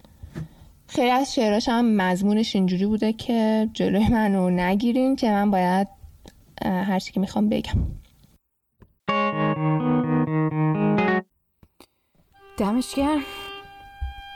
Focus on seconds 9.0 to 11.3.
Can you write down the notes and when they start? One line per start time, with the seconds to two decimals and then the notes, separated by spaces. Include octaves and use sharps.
9.09 G#3 C#5
9.32 D#3
9.56 D#3
9.80 B3
10.04 D#3
10.27 D#3
10.51 D#3
10.75 G#3
10.98 F#3 G#4
11.08 F#4